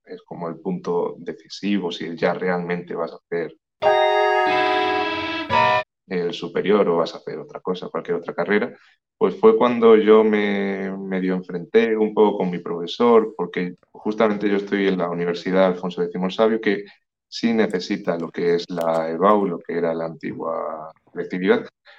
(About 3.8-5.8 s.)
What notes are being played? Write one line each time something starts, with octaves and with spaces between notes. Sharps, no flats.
F#4 G#4 D#5 G5 A#5
D#4 E4
A#2 G4 A#4 C#5 D#5 F#5 A#5 B5